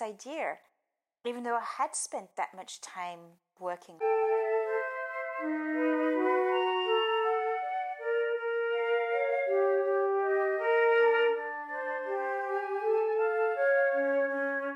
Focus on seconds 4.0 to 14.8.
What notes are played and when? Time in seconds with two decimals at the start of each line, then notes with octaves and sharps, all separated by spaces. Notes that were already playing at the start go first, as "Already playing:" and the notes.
Already playing: A4 G5
4.27 E5
4.64 C5
5.01 E5
5.38 D#4
5.75 B4
6.12 F#4
6.49 A#5
6.86 A4
7.24 F#5
7.61 D5
7.98 A#4
8.36 A#4
8.72 F5
9.09 C#5
9.46 G4
9.84 G4
10.20 D#5
10.57 A#4
10.95 D4
11.32 D4
11.68 C5
12.07 G4
12.43 G#5
12.80 A4
13.17 F5
13.54 C#5
13.92 C#4
14.29 C#4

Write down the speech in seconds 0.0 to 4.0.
idea, even though I had spent that much time working